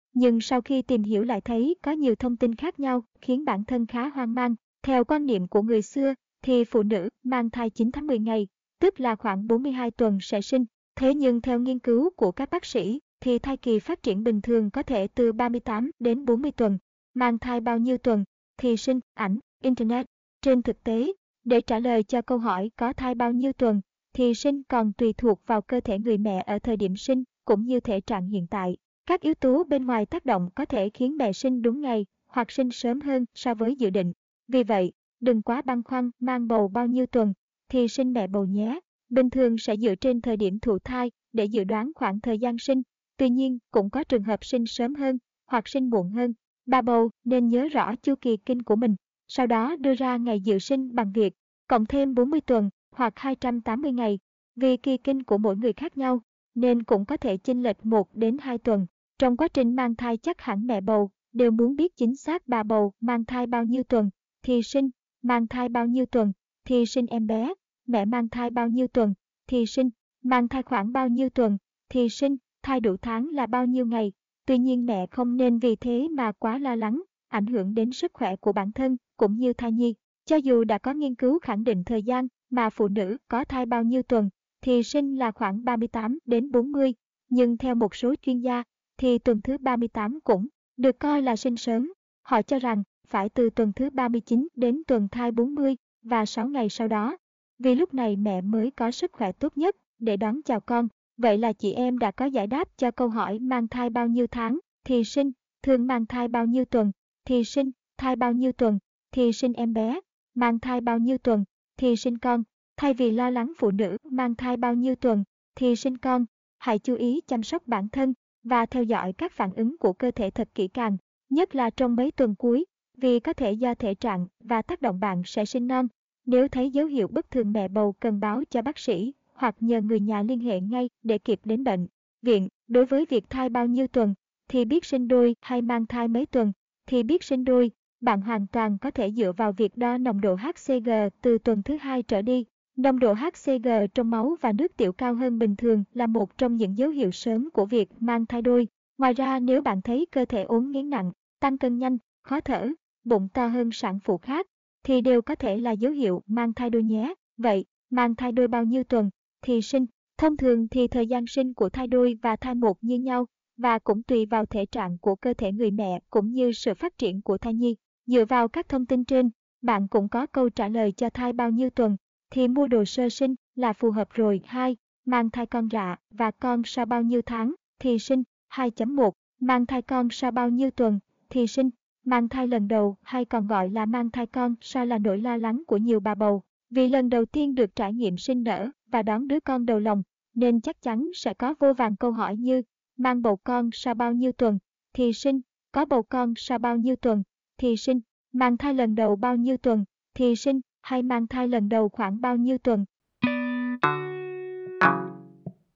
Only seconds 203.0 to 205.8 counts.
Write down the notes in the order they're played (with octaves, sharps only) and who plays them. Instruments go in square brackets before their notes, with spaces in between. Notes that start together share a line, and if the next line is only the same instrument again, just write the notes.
[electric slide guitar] B3 D5
[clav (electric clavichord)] D3 [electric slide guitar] F#4
[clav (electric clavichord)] C#3 E3 F#3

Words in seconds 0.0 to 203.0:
Nhưng sau khi tìm hiểu lại thấy có nhiều thông tin khác nhau khiến bản thân khá hoang mang. Theo quan niệm của người xưa, thì phụ nữ mang thai 9 tháng 10 ngày, tức là khoảng 42 tuần sẽ sinh. Thế nhưng theo nghiên cứu của các bác sĩ, thì thai kỳ phát triển bình thường có thể từ 38 đến 40 tuần. Mang thai bao nhiêu tuần thì sinh, ảnh, Internet. Trên thực tế, để trả lời cho câu hỏi có thai bao nhiêu tuần thì sinh còn tùy thuộc vào cơ thể người mẹ ở thời điểm sinh cũng như thể trạng hiện tại. Các yếu tố bên ngoài tác động có thể khiến mẹ sinh đúng ngày hoặc sinh sớm hơn so với dự định. Vì vậy, đừng quá băn khoăn mang bầu bao nhiêu tuần thì sinh mẹ bầu nhé. Bình thường sẽ dựa trên thời điểm thụ thai để dự đoán khoảng thời gian sinh. Tuy nhiên, cũng có trường hợp sinh sớm hơn hoặc sinh muộn hơn. Bà bầu nên nhớ rõ chu kỳ kinh của mình, sau đó đưa ra ngày dự sinh bằng việc cộng thêm 40 tuần hoặc 280 ngày. Vì kỳ kinh của mỗi người khác nhau, nên cũng có thể chênh lệch 1 đến 2 tuần. Trong quá trình mang thai chắc hẳn mẹ bầu đều muốn biết chính xác bà bầu mang thai bao nhiêu tuần thì sinh, mang thai bao nhiêu tuần thì sinh em bé, mẹ mang thai bao nhiêu tuần thì sinh, mang thai khoảng bao nhiêu tuần thì sinh, thai đủ tháng là bao nhiêu ngày. Tuy nhiên mẹ không nên vì thế mà quá lo lắng, ảnh hưởng đến sức khỏe của bản thân cũng như thai nhi. Cho dù đã có nghiên cứu khẳng định thời gian mà phụ nữ có thai bao nhiêu tuần thì sinh là khoảng 38 đến 40, nhưng theo một số chuyên gia thì tuần thứ 38 cũng được coi là sinh sớm. Họ cho rằng phải từ tuần thứ 39 đến tuần thai 40 và 6 ngày sau đó, vì lúc này mẹ mới có sức khỏe tốt nhất để đón chào con. Vậy là chị em đã có giải đáp cho câu hỏi mang thai bao nhiêu tháng thì sinh, thường mang thai bao nhiêu tuần thì sinh, thai bao nhiêu tuần thì sinh em bé, mang thai bao nhiêu tuần thì sinh con. Thay vì lo lắng phụ nữ mang thai bao nhiêu tuần thì sinh con, hãy chú ý chăm sóc bản thân và theo dõi các phản ứng của cơ thể thật kỹ càng, nhất là trong mấy tuần cuối, vì có thể do thể trạng và tác động bạn sẽ sinh non. Nếu thấy dấu hiệu bất thường mẹ bầu cần báo cho bác sĩ hoặc nhờ người nhà liên hệ ngay để kịp đến bệnh viện. Đối với việc thai bao nhiêu tuần thì biết sinh đôi hay mang thai mấy tuần thì biết sinh đôi, bạn hoàn toàn có thể dựa vào việc đo nồng độ HCG từ tuần thứ hai trở đi. Nồng độ HCG trong máu và nước tiểu cao hơn bình thường là một trong những dấu hiệu sớm của việc mang thai đôi. Ngoài ra nếu bạn thấy cơ thể ốm nghén nặng, tăng cân nhanh, khó thở, bụng to hơn sản phụ khác, thì đều có thể là dấu hiệu mang thai đôi nhé. Vậy, mang thai đôi bao nhiêu tuần thì sinh? Thông thường thì thời gian sinh của thai đôi và thai một như nhau và cũng tùy vào thể trạng của cơ thể người mẹ cũng như sự phát triển của thai nhi. Dựa vào các thông tin trên, bạn cũng có câu trả lời cho thai bao nhiêu tuần thì mua đồ sơ sinh là phù hợp rồi. 2. Mang thai con rạ và con sau bao nhiêu tháng thì sinh. 2.1. Mang thai con sau bao nhiêu tuần thì sinh. Mang thai lần đầu hay còn gọi là mang thai con sau là nỗi lo lắng của nhiều bà bầu. Vì lần đầu tiên được trải nghiệm sinh nở và đón đứa con đầu lòng, nên chắc chắn sẽ có vô vàng câu hỏi như mang bầu con sau bao nhiêu tuần thì sinh, có bầu con sau bao nhiêu tuần thì sinh, mang thai lần đầu bao nhiêu tuần thì sinh, hay mang thai lần đầu khoảng bao nhiêu tuần